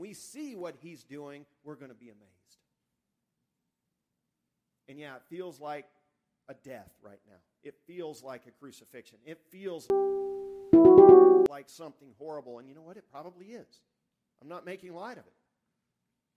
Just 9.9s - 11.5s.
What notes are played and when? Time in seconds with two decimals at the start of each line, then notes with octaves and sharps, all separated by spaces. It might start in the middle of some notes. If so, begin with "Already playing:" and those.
Already playing: G4
10.73 E4
10.85 F#4
10.98 G4
11.09 F#4